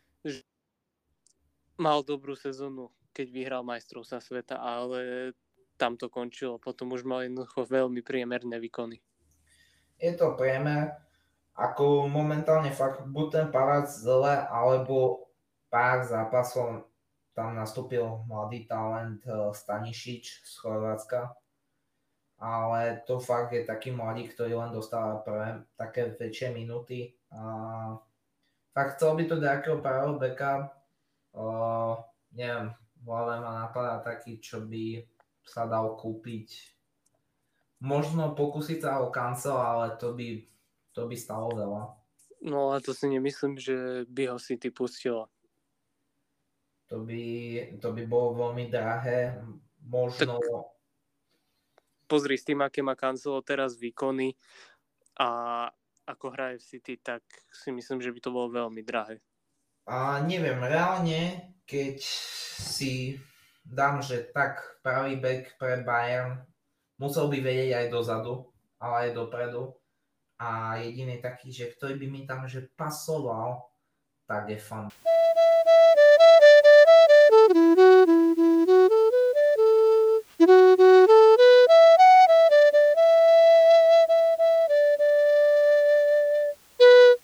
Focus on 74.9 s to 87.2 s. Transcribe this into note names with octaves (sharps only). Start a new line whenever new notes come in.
E5
E5
E5
D5
E5
D5
D5
E5
D5
A4
F#4
E4
F#4
E4
E4
F#4
A4
B4
D5
A4
E4
F#4
F#4
A4
B4
E5
F#5
E5
D5
D5
E5
E5
E5
D5
D5
B4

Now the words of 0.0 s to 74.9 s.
že mal dobrú sezónu, keď vyhral majstrovstva sveta, ale tam to končilo. Potom už mal jednoducho veľmi priemerné výkony. Je to priemer, ako momentálne fakt buď ten Pavard zle, alebo pár zápasov tam nastúpil mladý talent eh, Stanišič z Chorvátska, ale to fakt je taký mladík, ktorý len dostáva prvé také väčšie minúty. A fakt chcel by to nejakého pravého uh, neviem, v hlave ma napadá taký, čo by sa dal kúpiť. Možno pokúsiť sa o kancel, ale to by, to by stalo veľa. No a to si nemyslím, že by ho City pustilo. To by, to by bolo veľmi drahé. Možno... Tak pozri s tým, aké má Cancelo teraz výkony a ako hraje v City, tak si myslím, že by to bolo veľmi drahé. A neviem, reálne, keď si dám, že tak pravý back pre Bayern musel by vedieť aj dozadu, ale aj dopredu. A jediný taký, že ktorý by mi tam že pasoval, tak je fan